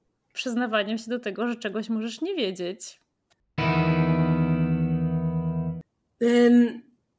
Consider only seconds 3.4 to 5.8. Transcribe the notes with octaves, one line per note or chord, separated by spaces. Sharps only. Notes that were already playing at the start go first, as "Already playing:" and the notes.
E2 D#3 B3 E4